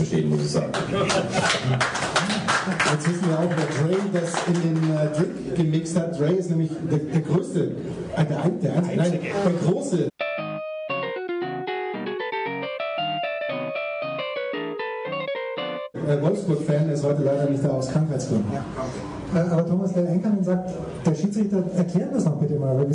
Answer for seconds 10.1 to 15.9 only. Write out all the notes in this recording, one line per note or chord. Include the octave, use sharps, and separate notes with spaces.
D5 E5
G#2 D#3 D#5
F2 C#3 F#3 C#5
A#4 C5
F#4
F4
E2 C#3 F#4
F#4 G#4
B2 G3 A#3 D#4
F#4 G#4
A4 B4
G4 A4
F#2 C#3 A#4
C5 D5
D5 E5
G2 D#3 F5
D5 E5
D5
C3 D#3 F#3 B3 C#5 D#5
D5 E5
E2 C#3 D#5
C5 D5
B4 C#5
E3 A3 D4 G#4 A#4
A4 B4
F#2 D#3 C5
C#5
C5
C#5
A#4 C5
F2 D3 F3 B3 C5 D5